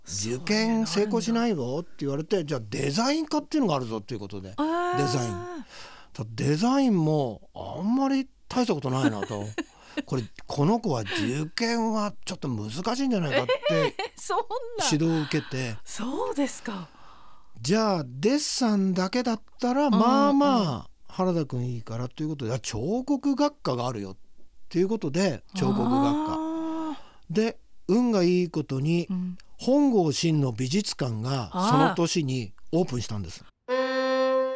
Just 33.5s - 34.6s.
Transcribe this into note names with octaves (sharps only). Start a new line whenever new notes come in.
C4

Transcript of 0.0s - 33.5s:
受験成功しないぞって言われてじゃあデザイン科っていうのがあるぞっていうことで。デザイン。デザインもあんまり大したことないなと。これこの子は受験はちょっと難しいんじゃないかって指導を受けて。そうですか。じゃあデッサンだけだったらまあまあ原田君いいからということであ彫刻学科があるよっていうことで彫刻学科。あで運がいいことにーうん。本郷真の美術館がその年にオープンしたんです。